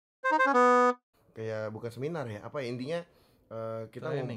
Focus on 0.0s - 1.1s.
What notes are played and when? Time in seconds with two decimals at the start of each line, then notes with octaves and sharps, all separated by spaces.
0.24 C5
0.31 D#4
0.39 C5
0.46 C#4
0.53 B3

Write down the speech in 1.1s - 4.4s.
kayak bukan seminar ya. Apa ya intinya eh, kita Training.